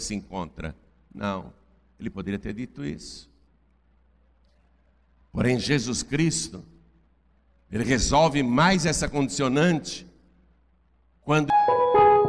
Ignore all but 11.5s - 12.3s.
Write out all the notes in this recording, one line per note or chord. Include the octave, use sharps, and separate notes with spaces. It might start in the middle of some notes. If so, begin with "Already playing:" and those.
Already playing: G#5
B4
G#4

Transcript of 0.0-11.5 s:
se encontra. Não, ele poderia ter dito isso. Porém, Jesus Cristo, ele resolve mais essa condicionante quando